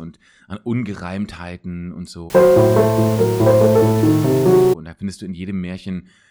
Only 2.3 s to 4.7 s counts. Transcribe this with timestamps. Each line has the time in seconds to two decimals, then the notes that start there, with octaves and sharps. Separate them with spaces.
2.34 F#3 C5
2.56 A2
2.76 A3
2.98 A2
3.19 F#3 A#4
3.40 A2
3.46 C5
3.61 A3
3.75 A4
3.82 A2
4.03 D#3
4.24 C3
4.45 F#3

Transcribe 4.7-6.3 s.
Und da findest du in jedem Märchen